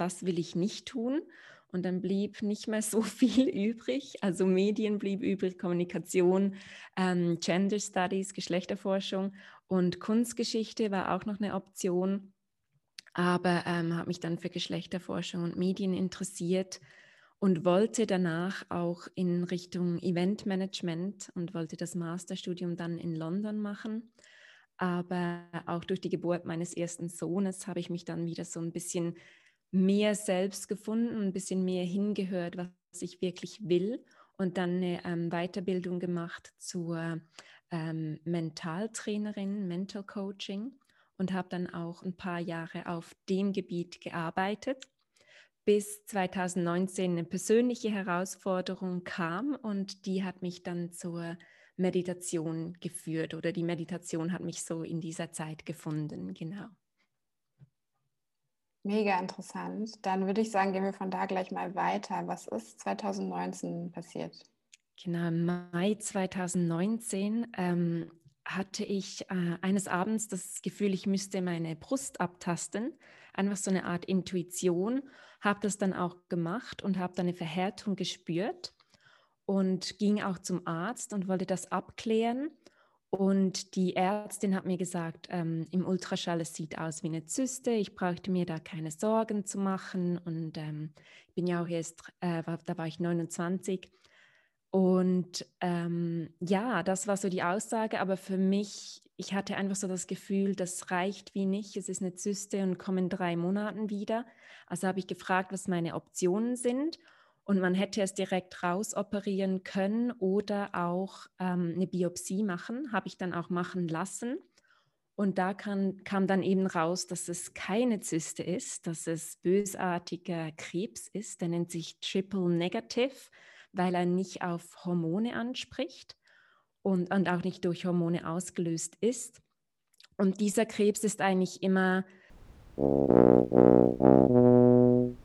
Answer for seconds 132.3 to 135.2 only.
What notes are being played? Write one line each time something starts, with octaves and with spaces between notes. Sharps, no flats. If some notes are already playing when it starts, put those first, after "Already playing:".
C#2
B1
B1
C2
B2